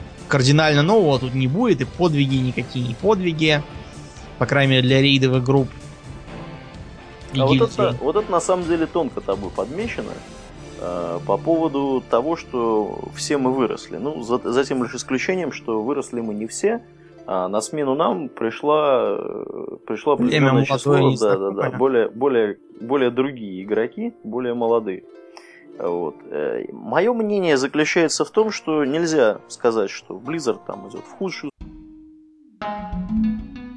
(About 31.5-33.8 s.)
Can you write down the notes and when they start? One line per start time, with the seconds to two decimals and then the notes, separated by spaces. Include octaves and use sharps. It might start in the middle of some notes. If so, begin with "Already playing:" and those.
31.61 D#4
32.53 F#3
32.61 G#3
32.78 F#3
32.92 F#3
33.09 A3
33.17 C#4
33.24 B3
33.39 C#4
33.56 B3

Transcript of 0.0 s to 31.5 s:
кардинально нового тут не будет, и подвиги никакие не подвиги, по крайней мере для рейдовых групп. А вот это, вот это на самом деле тонко тобой подмечено э, по поводу того, что все мы выросли. Ну, за, за тем лишь исключением, что выросли мы не все, а на смену нам пришла, пришло определенное число, да, да, да, более, более, более другие игроки, более молодые. Вот. Э, Мое мнение заключается в том, что нельзя сказать, что Blizzard там идет в худшую